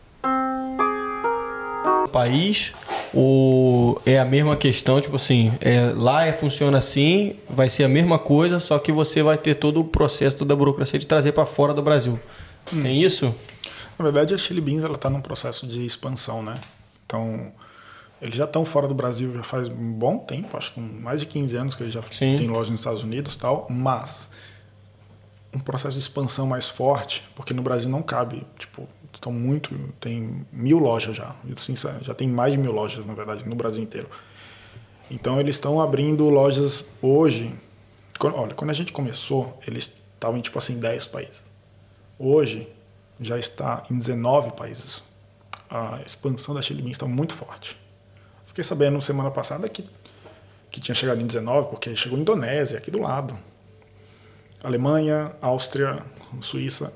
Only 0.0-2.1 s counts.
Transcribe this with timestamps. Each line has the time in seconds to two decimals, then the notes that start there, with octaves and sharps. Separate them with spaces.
0.24 C4
0.79 G#4 D6
1.24 A#4
1.84 D#4 F#4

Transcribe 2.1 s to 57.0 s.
país? Ou é a mesma questão, tipo assim, é, lá é, funciona assim, vai ser a mesma coisa, só que você vai ter todo o processo, toda a burocracia de trazer para fora do Brasil. Tem isso? Na verdade, a Chili Beans está num processo de expansão, né? Então, eles já estão fora do Brasil já faz um bom tempo, acho que mais de 15 anos que eles já Sim. têm loja nos Estados Unidos e tal, mas um processo de expansão mais forte, porque no Brasil não cabe, tipo, estão muito, tem mil lojas já, assim, já tem mais de mil lojas, na verdade, no Brasil inteiro. Então, eles estão abrindo lojas hoje, quando- olha, quando a gente começou, eles estavam tipo assim, 10 países. Hoje, já está em 19 países. A expansão da Chili Beans está muito forte. Fiquei sabendo semana passada que, que tinha chegado em 19, porque chegou em Indonésia, aqui do lado. Alemanha, Áustria, Suíça,